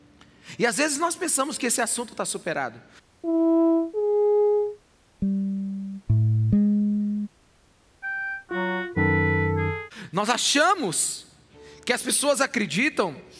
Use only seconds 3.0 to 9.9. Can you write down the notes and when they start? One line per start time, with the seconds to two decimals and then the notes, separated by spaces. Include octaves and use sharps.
3.25 E4
3.95 G#4
5.22 G3
6.09 A2
6.52 G#3
8.03 G5
8.51 F#3 F4 F#4
8.97 F#2 D#3 A4 B4
9.57 G#4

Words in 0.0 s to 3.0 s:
E às vezes nós pensamos que esse assunto está superado.